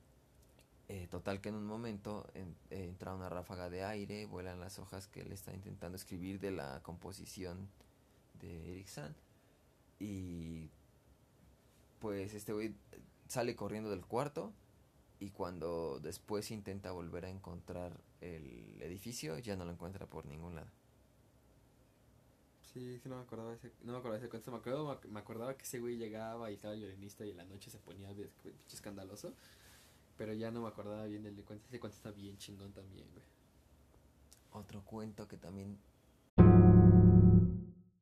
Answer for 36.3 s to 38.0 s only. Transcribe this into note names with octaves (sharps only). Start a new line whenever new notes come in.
D1 G#2 F3 F#3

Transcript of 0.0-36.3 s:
Eh, total que en un momento en- eh, entra una ráfaga de aire, vuelan las hojas que él está intentando escribir de la composición de Eric San. Y pues este güey sale corriendo del cuarto y cuando después intenta volver a encontrar el edificio ya no lo encuentra por ningún lado. Sí, sí, no me acordaba ese, no me acordaba ese cuento. Me, acuerdo, me acordaba que ese güey llegaba y estaba el violinista y en la noche se ponía pinche escandaloso. Pero ya no me acordaba bien del cuento. Ese cuento está bien chingón también, güey. Otro cuento que también...